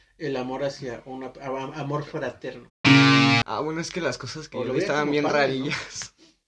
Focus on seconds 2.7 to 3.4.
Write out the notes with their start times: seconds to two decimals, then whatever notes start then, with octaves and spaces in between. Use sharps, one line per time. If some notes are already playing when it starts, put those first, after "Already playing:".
2.86 A#2 C#3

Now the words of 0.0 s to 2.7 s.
el amor hacia una a- amor fraterno.